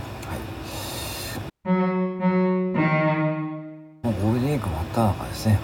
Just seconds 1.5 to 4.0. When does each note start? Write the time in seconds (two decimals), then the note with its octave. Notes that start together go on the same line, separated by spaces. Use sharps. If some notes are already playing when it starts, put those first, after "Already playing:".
1.66 F#3
2.20 F#3
2.75 D#3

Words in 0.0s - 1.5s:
はい。